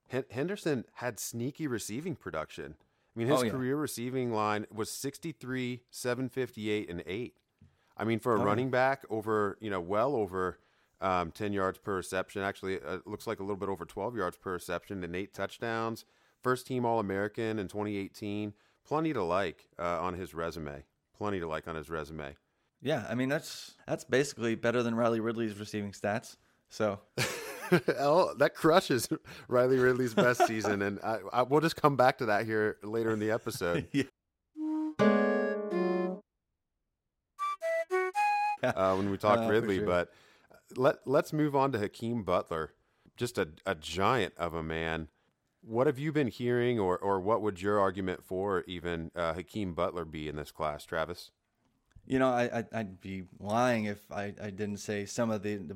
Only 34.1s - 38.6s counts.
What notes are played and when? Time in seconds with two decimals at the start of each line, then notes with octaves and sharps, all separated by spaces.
34.57 D#4
34.99 G#3 A3 B3 D4 C#5
35.71 F#3 F4
37.39 D6
37.62 E5
37.91 F#4
38.15 G#5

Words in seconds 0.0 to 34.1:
Henderson had sneaky receiving production. I mean, his oh, yeah. career receiving line was 63, 758, and 8. I mean, for a oh, running back, over, you know, well over um, 10 yards per reception. Actually, uh, it looks like a little bit over 12 yards per reception and eight touchdowns first team All American in 2018. Plenty to like uh, on his resume. Plenty to like on his resume. Yeah, I mean that's that's basically better than Riley Ridley's receiving stats. So. oh, that crushes Riley Ridley's best season, and I, I, we'll just come back to that here later in the episode yeah.